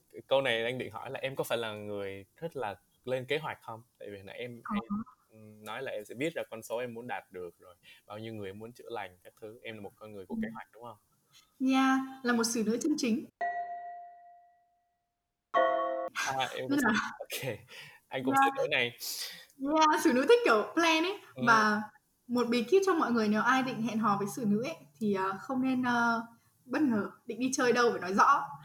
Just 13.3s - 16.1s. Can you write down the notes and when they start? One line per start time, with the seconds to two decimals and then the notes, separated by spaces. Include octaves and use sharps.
13.41 F5
15.54 E4 C5 E5 F5 C#6 E6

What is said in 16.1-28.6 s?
À, em là... ok. Anh cũng yeah. xử nữ này. Yeah, xử nữ thích kiểu plan ấy ừ. và một bí kíp cho mọi người nếu ai định hẹn hò với xử nữ ấy thì uh, không nên uh, bất ngờ định đi chơi đâu phải nói rõ